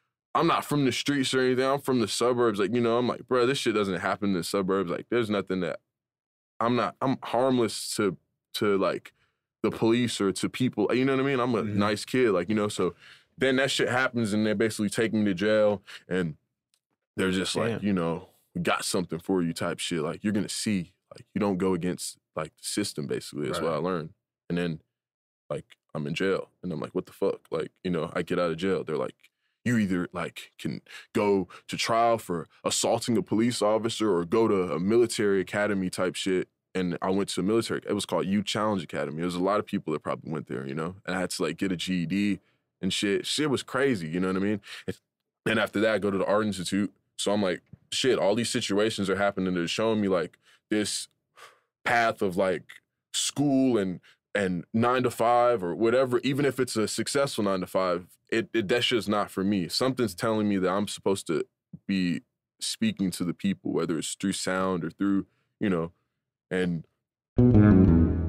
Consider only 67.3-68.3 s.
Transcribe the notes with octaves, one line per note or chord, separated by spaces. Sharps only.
B2
G#2
F#2
E2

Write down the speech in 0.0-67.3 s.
I'm not from the streets or anything. I'm from the suburbs. Like, you know, I'm like, bro, this shit doesn't happen in the suburbs. Like, there's nothing that I'm not, I'm harmless to to like the police or to people. You know what I mean? I'm a Mhm. nice kid. Like, you know, so then that shit happens and they basically take me to jail and they're just like, you know, we got something for you type shit. Like you're gonna see. Like you don't go against like the system basically. That's what I learned. And then like I'm in jail. And I'm like, what the fuck? Like, you know, I get out of jail. They're like, you either like can go to trial for assaulting a police officer or go to a military academy type shit. And I went to a military, it was called Youth Challenge Academy. There was a lot of people that probably went there, you know, and I had to like get a GED and shit. Shit was crazy, you know what I mean? And then after that, I go to the Art Institute. So I'm like, shit, all these situations are happening. They're showing me like this path of like school and and nine to five or whatever, even if it's a successful nine to five, it, it that shit's not for me. Something's telling me that I'm supposed to be speaking to the people, whether it's through sound or through, you know, and